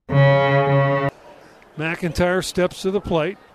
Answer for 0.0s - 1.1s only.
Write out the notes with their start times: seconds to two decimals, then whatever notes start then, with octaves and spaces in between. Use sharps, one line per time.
0.11 C#3
0.69 C#3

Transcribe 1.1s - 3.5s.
McIntyre steps to the plate.